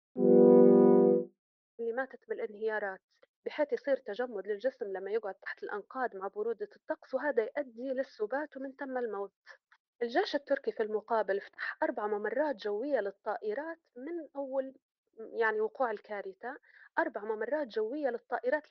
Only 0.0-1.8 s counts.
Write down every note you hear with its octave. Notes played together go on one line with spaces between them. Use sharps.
F3 G3 B3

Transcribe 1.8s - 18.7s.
اللي ماتت بالانهيارات بحيث يصير تجمد للجسم لما يقعد تحت الأنقاض مع برودة الطقس وهذا يؤدي للسبات ومن ثم الموت. الجيش التركي في المقابل فتح أربع ممرات جوية للطائرات من أول يعني وقوع الكارثة أربع ممرات جوية للطائرات